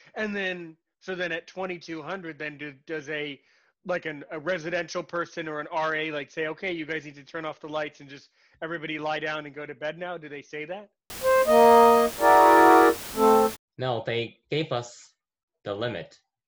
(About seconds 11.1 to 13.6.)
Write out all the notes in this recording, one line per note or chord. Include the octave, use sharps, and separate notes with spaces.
C5
A#3 D#5
E4 F#4 G#4 A#4 D5
A3 C4 A4